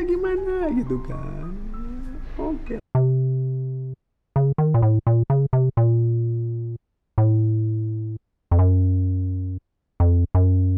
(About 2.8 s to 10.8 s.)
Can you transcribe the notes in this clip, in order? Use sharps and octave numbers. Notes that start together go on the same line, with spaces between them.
C3
C#3
D#3
A#2
A2
A#2
C#3
C3
A#2
A2
F2
F#2
F2
F#2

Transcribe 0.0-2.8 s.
gimana gitu kan? Oke